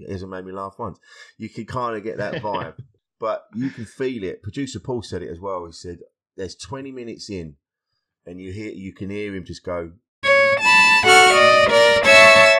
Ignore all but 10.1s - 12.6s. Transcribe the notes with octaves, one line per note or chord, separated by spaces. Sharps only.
C#5
A5 B5
F#4 A4 F#5 C#6 F6
D5 D#5
A#4 D5 A#6
C#5 E5 A5 C#6 E6